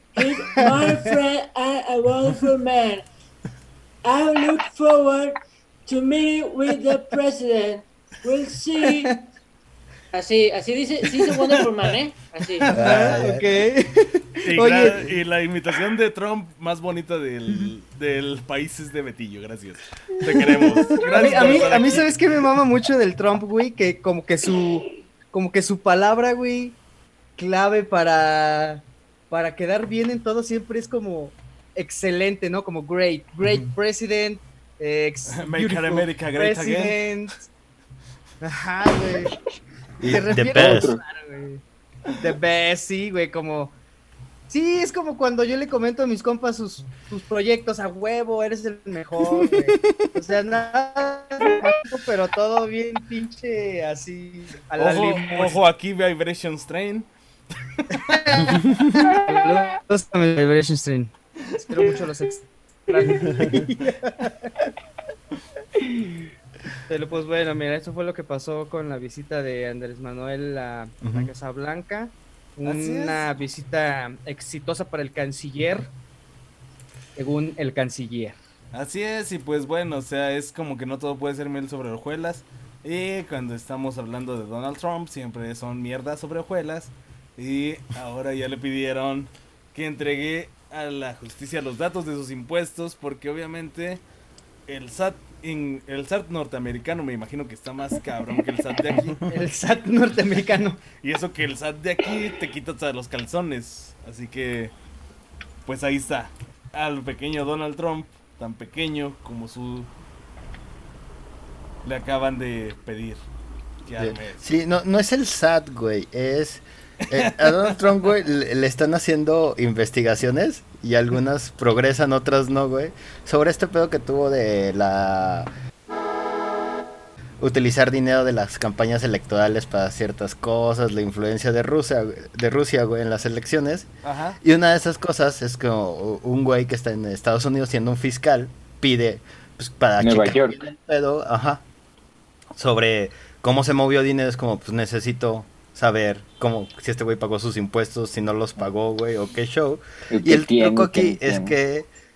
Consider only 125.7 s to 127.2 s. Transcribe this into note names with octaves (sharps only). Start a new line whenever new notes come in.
G#3 B3 E4 G#4 A4